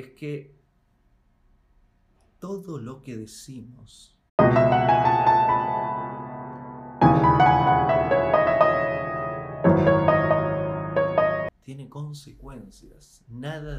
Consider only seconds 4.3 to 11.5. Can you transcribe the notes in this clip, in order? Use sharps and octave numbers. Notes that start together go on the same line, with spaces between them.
C#2 B2 D#5
E5
F#5
G#5
A5
A5
B5
E1 D#2 C#3 E3 G#5
B5
F#5
G#5
F#5
E5
C#5
D#5
E5
D#5
G#1 F#2 E3 C#5
C#5
D#5
D#5
C#5
D#5